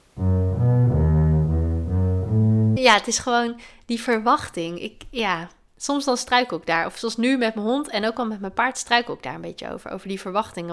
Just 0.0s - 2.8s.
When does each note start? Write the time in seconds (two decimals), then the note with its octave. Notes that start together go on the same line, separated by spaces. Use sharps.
0.19 F#2
0.57 B2
0.91 D#2
1.48 E2
1.88 F#2
2.27 A2